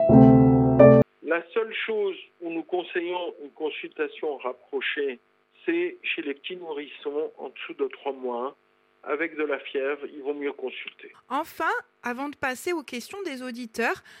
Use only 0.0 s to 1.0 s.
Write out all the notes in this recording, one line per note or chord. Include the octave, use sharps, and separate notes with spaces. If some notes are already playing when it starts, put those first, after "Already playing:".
Already playing: E5
D2 C3 A3 C4
C3 A3 D5